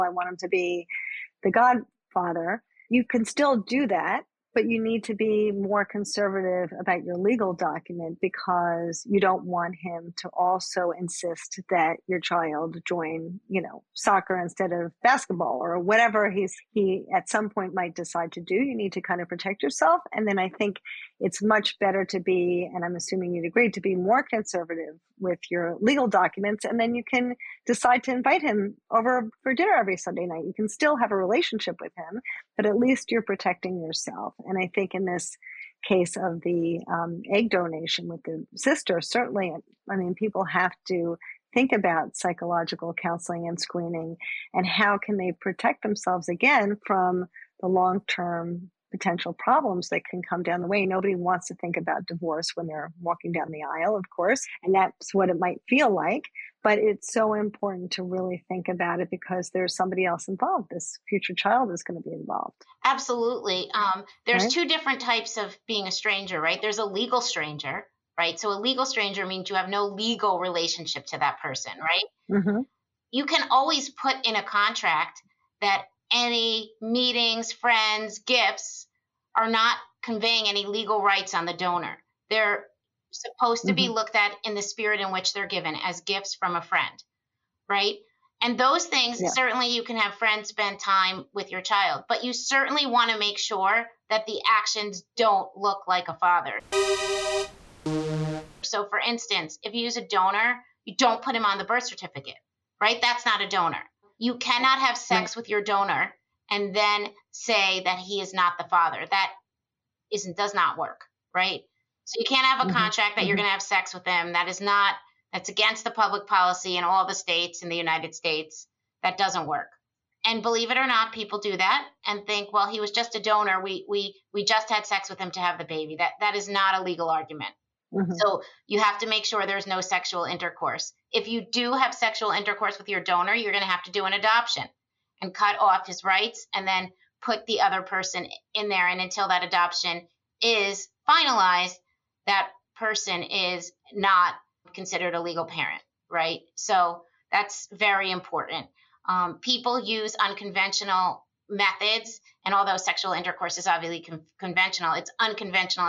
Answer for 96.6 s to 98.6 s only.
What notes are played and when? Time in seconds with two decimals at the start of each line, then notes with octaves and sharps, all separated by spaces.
96.72 G4 D#5 B5 D#6
97.86 D#3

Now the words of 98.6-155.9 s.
So, for instance, if you use a donor, you don't put him on the birth certificate, right? That's not a donor. You cannot have sex with your donor and then say that he is not the father. That isn't does not work, right? So you can't have a mm-hmm. contract that mm-hmm. you're going to have sex with them. That is not that's against the public policy in all the states in the United States. That doesn't work. And believe it or not, people do that and think, well, he was just a donor. We we we just had sex with him to have the baby. That that is not a legal argument. Mm-hmm. So you have to make sure there's no sexual intercourse. If you do have sexual intercourse with your donor, you're going to have to do an adoption and cut off his rights and then put the other person in there. And until that adoption is finalized, that person is not considered a legal parent, right? So that's very important. Um, people use unconventional methods, and although sexual intercourse is obviously con- conventional, it's unconventional